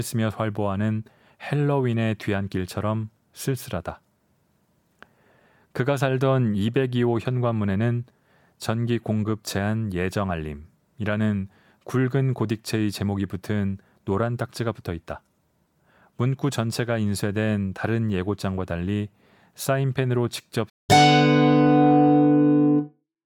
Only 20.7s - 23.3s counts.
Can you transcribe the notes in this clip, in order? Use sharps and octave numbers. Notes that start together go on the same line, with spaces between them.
D3 B3 F#5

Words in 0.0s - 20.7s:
쓰며 활보하는 헬로윈의 뒤안길처럼 쓸쓸하다. 그가 살던 202호 현관문에는 전기 공급 제한 예정 알림이라는 굵은 고딕체의 제목이 붙은 노란 딱지가 붙어 있다. 문구 전체가 인쇄된 다른 예고장과 달리 사인펜으로 직접